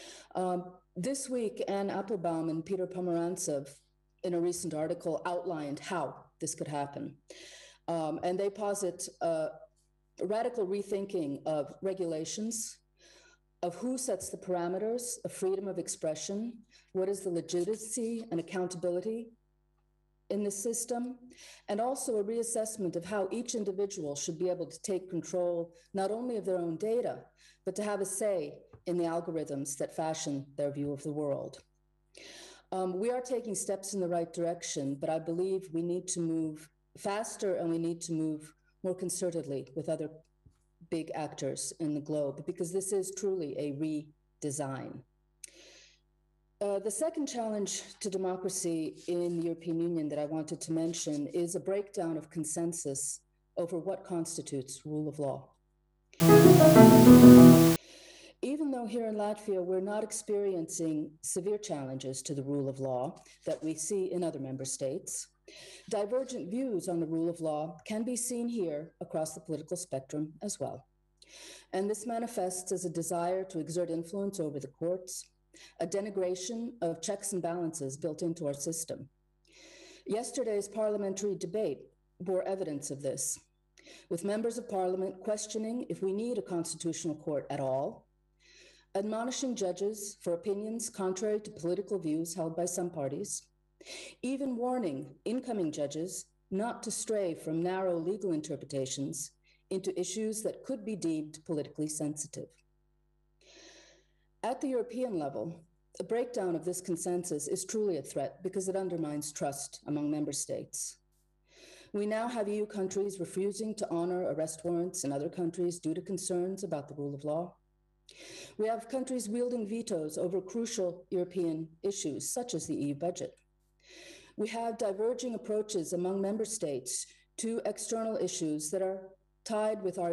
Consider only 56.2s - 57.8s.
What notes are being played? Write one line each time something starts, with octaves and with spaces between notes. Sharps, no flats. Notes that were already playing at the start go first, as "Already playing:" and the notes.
Already playing: E3
C#3 G#4
C#3 F#4
E3 D#4
B2 A3
B2 A3
E2 B3
B2 B3
E3
E3